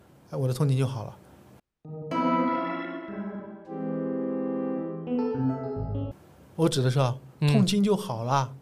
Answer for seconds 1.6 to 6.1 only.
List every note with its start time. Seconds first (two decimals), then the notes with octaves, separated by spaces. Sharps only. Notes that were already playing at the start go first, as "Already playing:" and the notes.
1.85 D#3
2.11 F3 B3 C4 E4
2.48 C#4 F4 E5
3.08 G3 G#3
3.67 E3 G#3 C4 G4
5.07 B3
5.19 A4
5.34 C3
5.49 E5
5.63 G#4
5.76 G#1
5.95 C#4